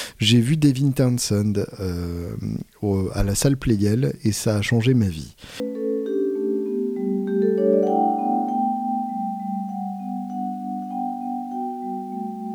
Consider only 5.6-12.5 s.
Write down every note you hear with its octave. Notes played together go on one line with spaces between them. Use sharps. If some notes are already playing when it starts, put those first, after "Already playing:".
Already playing: A3 C#4 B4
C#4 A4
D4 G4
A3
B3
G3
A3 G4
A4
D4 C#5
D5
F#5
E4 G5
B3
A3 G5
A3
G3
G3
G3 F#5
B3
D4 F#5
D4
F#5
B3 G5
B3
F#4 G5
G3
A3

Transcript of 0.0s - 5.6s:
J'ai vu Devin Townsend euh, à la salle Playel et ça a changé ma vie.